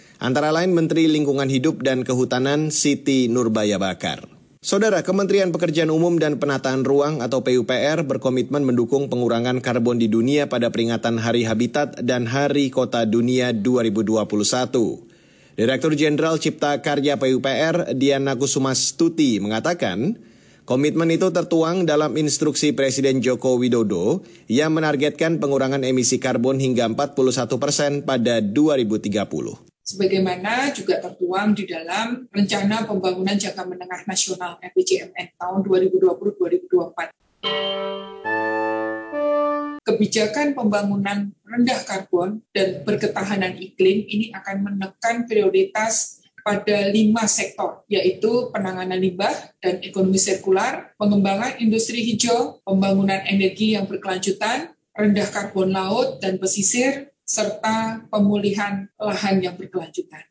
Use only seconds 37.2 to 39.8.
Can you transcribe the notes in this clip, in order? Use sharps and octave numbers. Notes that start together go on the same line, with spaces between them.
G3 A4 C6
A2 A5
D4 D5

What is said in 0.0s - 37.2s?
antara lain Menteri Lingkungan Hidup dan Kehutanan Siti Nurbaya Bakar. Saudara Kementerian Pekerjaan Umum dan Penataan Ruang atau PUPR berkomitmen mendukung pengurangan karbon di dunia pada peringatan Hari Habitat dan Hari Kota Dunia 2021. Direktur Jenderal Cipta Karya PUPR Diana Kusumastuti mengatakan, komitmen itu tertuang dalam instruksi Presiden Joko Widodo yang menargetkan pengurangan emisi karbon hingga 41 persen pada 2030 sebagaimana juga tertuang di dalam Rencana Pembangunan Jangka Menengah Nasional RPJMN tahun 2020-2024.